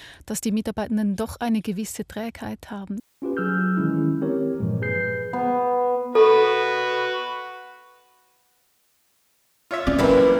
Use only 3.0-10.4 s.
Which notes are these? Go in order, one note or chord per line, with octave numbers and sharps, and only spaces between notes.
C#4 F4 G4 B4
F#3 G#4 E6 F6 G6
D#3 E3 G#3 C#4 E4
C4 G4 A#4 C#5
G2 A#2 E3 F3 G#3
G#4 B4 G6 C7
B3
F#4 A4 B4
F4 C#5 E5
C#4 D5
F#2 E3 A#3 C4 E4 B4 B5
C2 D5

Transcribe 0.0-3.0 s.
dass die Mitarbeitenden doch eine gewisse Trägheit haben.